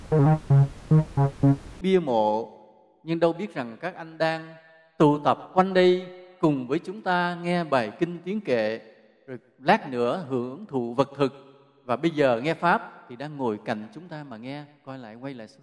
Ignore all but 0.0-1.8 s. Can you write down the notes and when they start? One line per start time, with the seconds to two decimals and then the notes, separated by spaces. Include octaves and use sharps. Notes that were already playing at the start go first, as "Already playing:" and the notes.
0.12 D#3
0.19 C#3
0.26 D#3
0.50 C#3
0.91 D#3
1.17 C#3
1.43 C#3